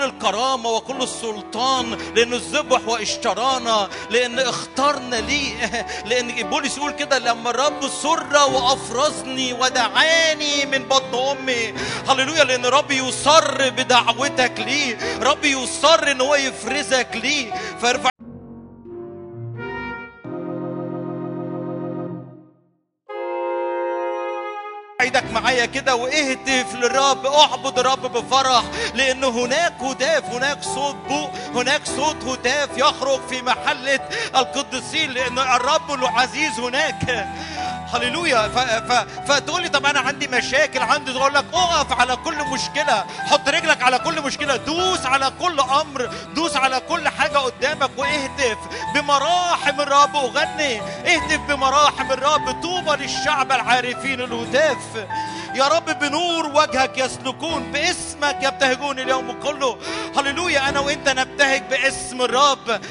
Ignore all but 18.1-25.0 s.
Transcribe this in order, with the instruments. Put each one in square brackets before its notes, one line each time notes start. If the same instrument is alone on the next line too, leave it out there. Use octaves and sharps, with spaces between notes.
[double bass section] F#1 [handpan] A#3 B3
[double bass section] G2 D3 [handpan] F4
[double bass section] A#2
[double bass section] C2 G2 B3 [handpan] D3 G4 [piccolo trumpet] A#4
[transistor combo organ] C3 F3 D#4
[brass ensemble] F4 A#4 C5 [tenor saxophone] G#4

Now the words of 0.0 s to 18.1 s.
الكرامة وكل السلطان لأنه الذبح واشترانا لأن اختارنا ليه. لأن بولس يقول كده لما الرب سر وأفرزني ودعاني من بطن أمي. هللويا لأن الرب يصر بدعوتك ليه. رب يصر إن هو يفرزك ليه. فارفع